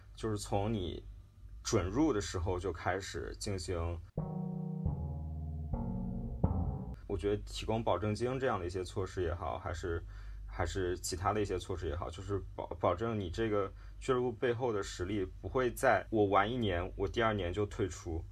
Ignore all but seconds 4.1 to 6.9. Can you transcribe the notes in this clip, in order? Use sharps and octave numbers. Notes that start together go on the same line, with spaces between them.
D#3 F#3
D#2 C#3
D1 B1 F#3 A#3
A1 E2 G3 C4
B1 C#3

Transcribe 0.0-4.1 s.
就是从你准入的时候就开始进行。